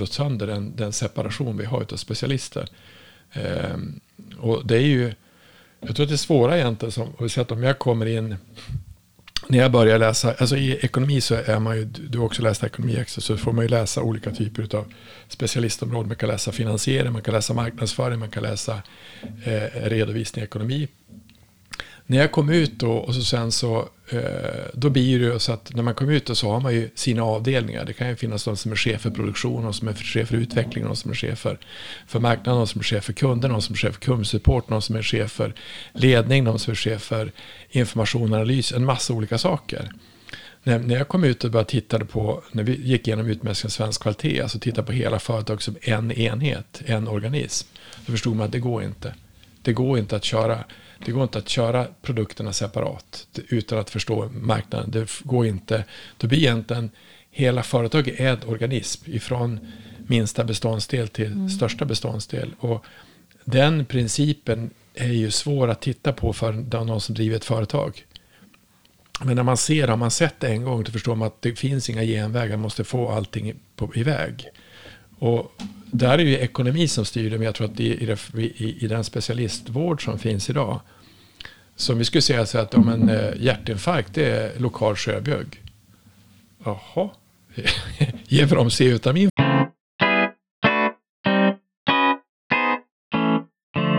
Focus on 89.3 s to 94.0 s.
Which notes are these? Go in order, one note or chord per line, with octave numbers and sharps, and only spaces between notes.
C#3 E3 A3 C4 F4
G3 B3 E4 G#4 B4
A3 D4 F#4 B4
G3 C4 D#4
C#4 F#4 B4 D#5
B3 D#4 G#4 C5
E3 A3 C#4
D3 F3 A3